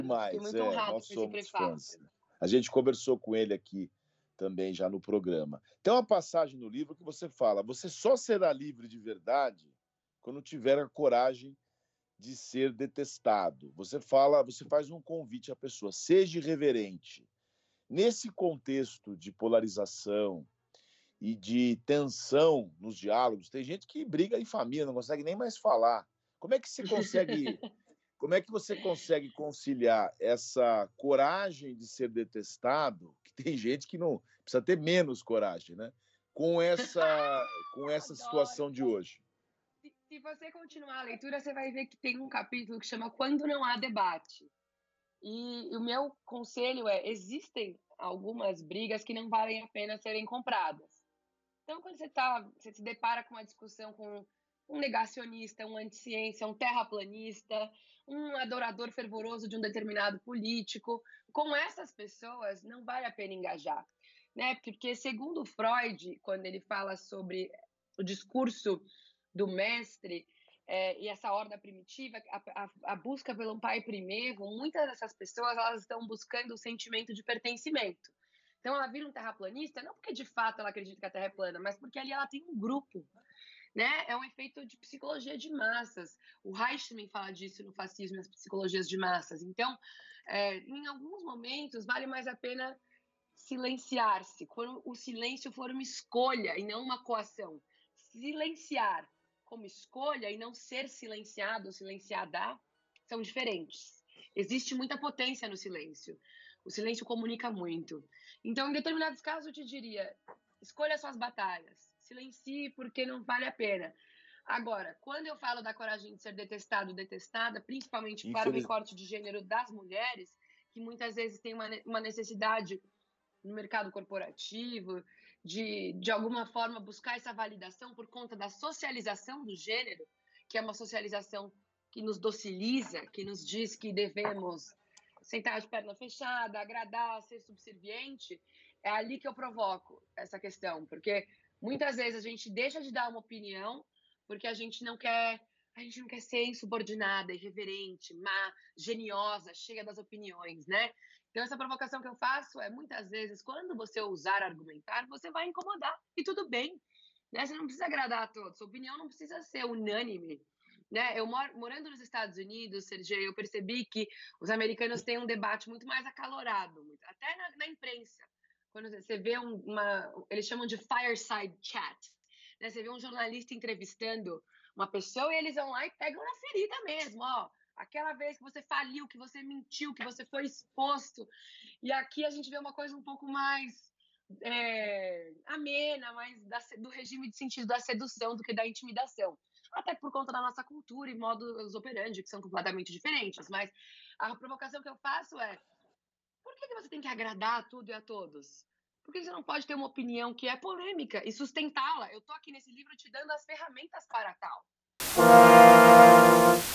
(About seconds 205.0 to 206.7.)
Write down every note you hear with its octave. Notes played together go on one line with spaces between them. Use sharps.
E3 F3 A#3 F4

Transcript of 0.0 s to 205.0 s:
Demais, Fiquei muito é, honrado nós com esse prefácio. Fãs. A gente conversou com ele aqui também já no programa. Tem uma passagem no livro que você fala: você só será livre de verdade quando tiver a coragem de ser detestado. Você fala, você faz um convite à pessoa: seja irreverente. Nesse contexto de polarização e de tensão nos diálogos, tem gente que briga em família, não consegue nem mais falar. Como é que você consegue Como é que você consegue conciliar essa coragem de ser detestado, que tem gente que não precisa ter menos coragem, né? Com essa, com essa situação de hoje. Se, se você continuar a leitura, você vai ver que tem um capítulo que chama Quando Não Há Debate. E, e o meu conselho é: existem algumas brigas que não valem a pena serem compradas. Então, quando você, tá, você se depara com uma discussão com um negacionista, um anticiência, um terraplanista, um adorador fervoroso de um determinado político. Com essas pessoas, não vale a pena engajar. Né? Porque, segundo Freud, quando ele fala sobre o discurso do mestre é, e essa horda primitiva, a, a, a, busca pelo pai primeiro, muitas dessas pessoas elas estão buscando o sentimento de pertencimento. Então, ela vira um terraplanista, não porque de fato ela acredita que a Terra é plana, mas porque ali ela tem um grupo né? É um efeito de psicologia de massas. O Reichmann fala disso no fascismo nas psicologias de massas. Então, é, em alguns momentos, vale mais a pena silenciar-se, quando o silêncio for uma escolha e não uma coação. Silenciar como escolha e não ser silenciado ou silenciada são diferentes. Existe muita potência no silêncio. O silêncio comunica muito. Então, em determinados casos, eu te diria: escolha suas batalhas silencie porque não vale a pena. Agora, quando eu falo da coragem de ser detestado, detestada, principalmente para o recorte de gênero das mulheres, que muitas vezes tem uma, uma necessidade no mercado corporativo de, de alguma forma, buscar essa validação por conta da socialização do gênero, que é uma socialização que nos dociliza, que nos diz que devemos sentar de perna fechada, agradar, ser subserviente, é ali que eu provoco essa questão, porque Muitas vezes a gente deixa de dar uma opinião porque a gente não quer, a gente não quer ser insubordinada, irreverente, má, geniosa, cheia das opiniões, né? Então essa provocação que eu faço é muitas vezes quando você ousar argumentar, você vai incomodar e tudo bem, né? Você não precisa agradar a todos, sua opinião não precisa ser unânime. Né? Eu morando nos Estados Unidos, Sergio, eu percebi que os americanos têm um debate muito mais acalorado, até na, na imprensa quando você vê uma, eles chamam de fireside chat, né? Você vê um jornalista entrevistando uma pessoa e eles vão lá e pegam na ferida mesmo, ó. Aquela vez que você faliu, que você mentiu, que você foi exposto. E aqui a gente vê uma coisa um pouco mais é, amena, mais da, do regime de sentido da sedução do que da intimidação. Até por conta da nossa cultura e modos operandi, que são completamente diferentes. Mas a provocação que eu faço é por que, você tem que agradar a tudo e a todos? Por que você não pode ter uma opinião que é polêmica e sustentá-la? Eu estou aqui nesse livro te dando as ferramentas para tal.